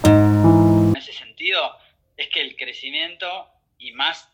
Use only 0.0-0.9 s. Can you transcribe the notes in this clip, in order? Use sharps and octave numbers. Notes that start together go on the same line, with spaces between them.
G#2 D#4
E3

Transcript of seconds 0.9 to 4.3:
ese sentido, es que el crecimiento, y más